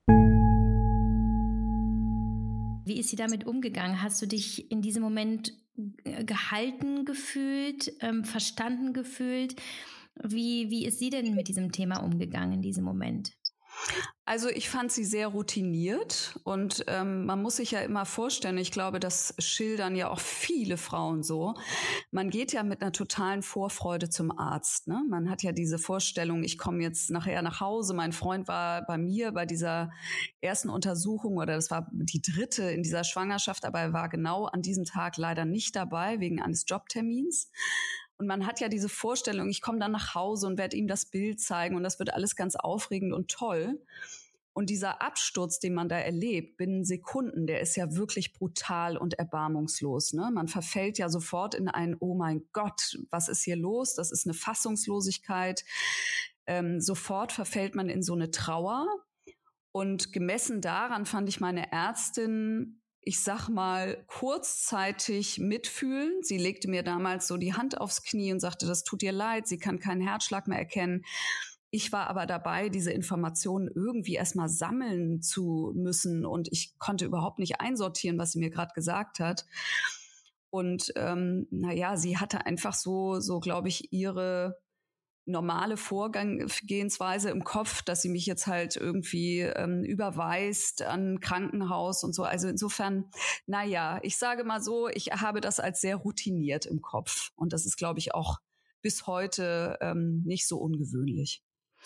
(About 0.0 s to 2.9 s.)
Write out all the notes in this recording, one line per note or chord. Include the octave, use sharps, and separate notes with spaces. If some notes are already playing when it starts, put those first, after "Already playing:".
G1 A2 A3 G#5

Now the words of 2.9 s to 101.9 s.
Wie ist sie damit umgegangen? Hast du dich in diesem Moment äh, gehalten gefühlt, ähm, verstanden gefühlt? Wie, wie ist sie denn mit diesem Thema umgegangen in diesem Moment? Also ich fand sie sehr routiniert und ähm, man muss sich ja immer vorstellen, ich glaube, das schildern ja auch viele Frauen so. Man geht ja mit einer totalen Vorfreude zum Arzt. Ne? Man hat ja diese Vorstellung, ich komme jetzt nachher nach Hause. Mein Freund war bei mir bei dieser ersten Untersuchung oder das war die dritte in dieser Schwangerschaft, aber er war genau an diesem Tag leider nicht dabei wegen eines Jobtermins. Und man hat ja diese Vorstellung, ich komme dann nach Hause und werde ihm das Bild zeigen und das wird alles ganz aufregend und toll. Und dieser Absturz, den man da erlebt, binnen Sekunden, der ist ja wirklich brutal und erbarmungslos. Ne? Man verfällt ja sofort in ein, oh mein Gott, was ist hier los? Das ist eine Fassungslosigkeit. Ähm, sofort verfällt man in so eine Trauer. Und gemessen daran fand ich meine Ärztin ich sag mal, kurzzeitig mitfühlen. Sie legte mir damals so die Hand aufs Knie und sagte, das tut ihr leid, sie kann keinen Herzschlag mehr erkennen. Ich war aber dabei, diese Informationen irgendwie erstmal sammeln zu müssen und ich konnte überhaupt nicht einsortieren, was sie mir gerade gesagt hat. Und ähm, naja, sie hatte einfach so, so glaube ich, ihre normale Vorgehensweise im Kopf, dass sie mich jetzt halt irgendwie ähm, überweist an Krankenhaus und so. Also insofern, naja, ich sage mal so, ich habe das als sehr routiniert im Kopf. Und das ist, glaube ich, auch bis heute ähm, nicht so ungewöhnlich.